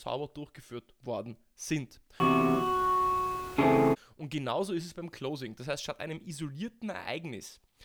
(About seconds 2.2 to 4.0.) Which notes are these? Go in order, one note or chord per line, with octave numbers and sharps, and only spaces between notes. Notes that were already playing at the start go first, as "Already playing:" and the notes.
Already playing: E2 C3 F#4
C#3 E3 A3 C4 G#4